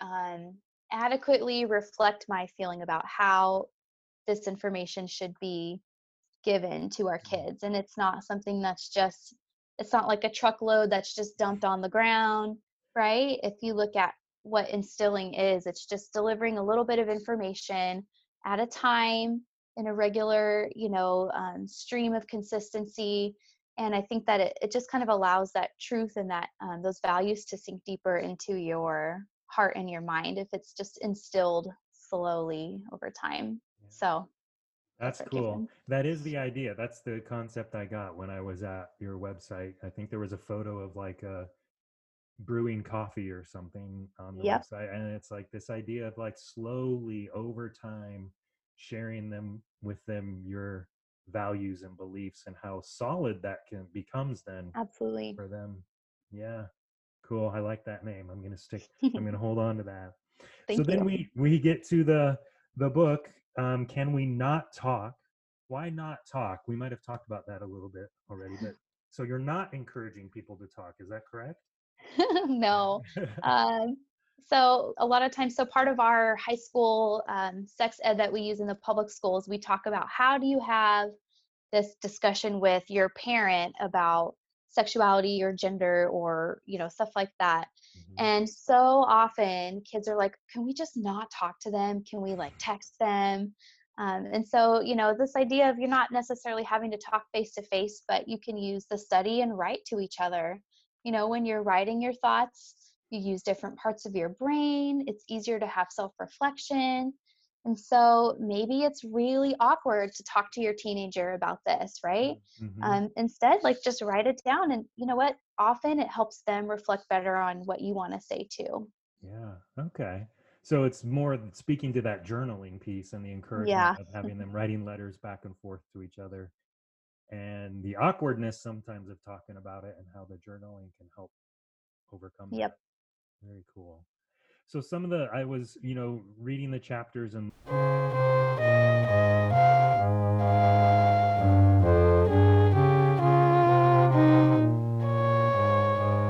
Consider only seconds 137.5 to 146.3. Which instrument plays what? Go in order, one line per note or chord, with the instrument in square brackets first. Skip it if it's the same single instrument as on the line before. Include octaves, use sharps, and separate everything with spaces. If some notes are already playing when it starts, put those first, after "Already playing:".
[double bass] C#3 [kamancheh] C5
[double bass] C3 [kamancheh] C5
[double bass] A#2 [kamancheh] D#5
[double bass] G#2 [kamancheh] D#5
[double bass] C3 [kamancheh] F5
[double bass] G#2
[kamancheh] F5
[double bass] G2
[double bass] F2 [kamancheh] C5
[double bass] G2 [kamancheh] G#4
[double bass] C#3 [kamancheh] G4
[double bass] C#3 [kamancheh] F4
[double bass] C3
[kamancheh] D#4
[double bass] A#2
[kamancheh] C#5
[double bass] G#2
G#2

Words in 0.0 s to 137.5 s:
um, adequately reflect my feeling about how this information should be given to our mm-hmm. kids. And it's not something that's just, it's not like a truckload that's just dumped on the ground right? If you look at what instilling is, it's just delivering a little bit of information at a time in a regular, you know, um, stream of consistency. And I think that it, it just kind of allows that truth and that um, those values to sink deeper into your heart and your mind if it's just instilled slowly over time. Yeah. So that's cool. That is the idea. That's the concept I got when I was at your website. I think there was a photo of like a brewing coffee or something on the yep. website and it's like this idea of like slowly over time sharing them with them your values and beliefs and how solid that can becomes then absolutely. for them. Yeah. Cool i like that name i'm gonna stick i'm gonna hold on to that. Thank so then we we get to the the book um can we not talk? Why not talk? We might have talked about that a little bit already but so you're not encouraging people to talk is that correct? No. um, so a lot of times, so part of our high school um, sex ed that we use in the public schools, we talk about how do you have this discussion with your parent about sexuality or gender or you know stuff like that. Mm-hmm. and so often kids are like can we just not talk to them? Can we like text them? Um, and so you know this idea of you're not necessarily having to talk face to face but you can use the study and write to each other. You know when you're writing your thoughts you use different parts of your brain it's easier to have self-reflection and so maybe it's really awkward to talk to your teenager about this right mm-hmm. um, instead like just write it down and you know what often it helps them reflect better on what you want to say too yeah okay so it's more speaking to that journaling piece and the encouragement yeah. of having them writing letters back and forth to each other and the awkwardness sometimes of talking about it and how the journaling can help overcome yep that. Very cool so some of the i was you know reading the chapters and